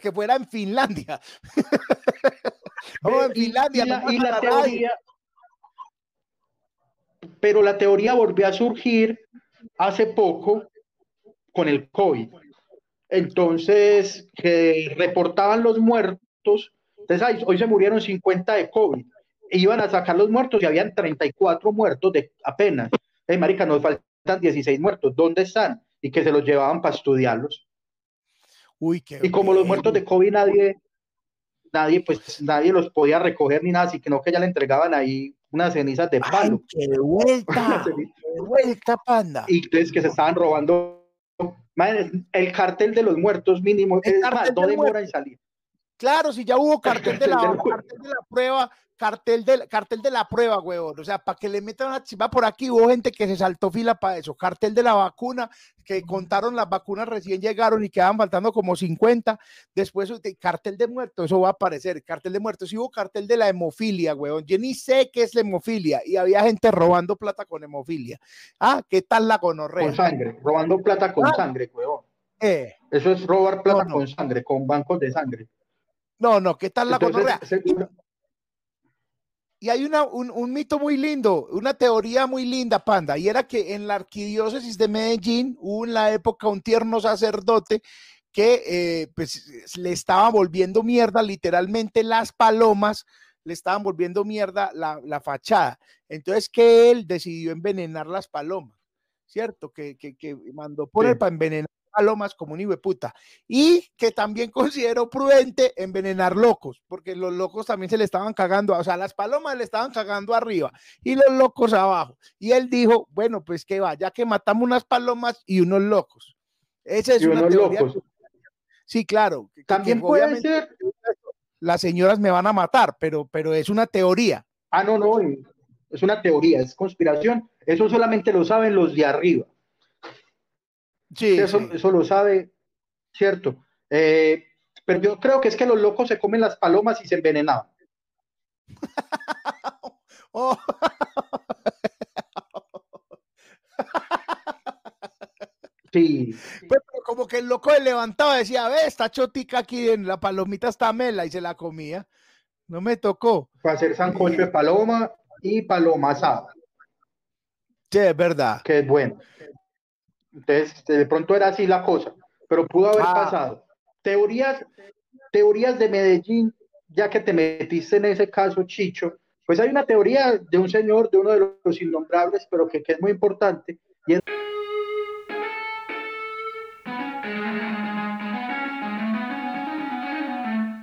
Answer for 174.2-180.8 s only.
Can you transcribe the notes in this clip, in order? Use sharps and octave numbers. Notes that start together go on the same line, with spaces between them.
G#4
G#4
A4
A4
B3
C#4
G#3
G#3
A3
G#3
A3
G#3
G#3
G#3
G#3
B3
C#4
C#4
G#3
A3
B3
C#4
B3
C#4
D#4
C#4
B3
C#4
D#4
C#4
B3
A3